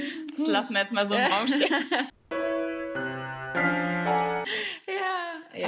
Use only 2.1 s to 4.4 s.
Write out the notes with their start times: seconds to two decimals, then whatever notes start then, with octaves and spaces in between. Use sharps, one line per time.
2.31 E4 B4 C#5
2.95 C3 F#6
3.55 F3 C#4 D4 F5 F6 B6
4.05 A4 D5 F#5 G#5 A#5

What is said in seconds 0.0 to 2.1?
Das lassen wir jetzt mal so im Raum stehen.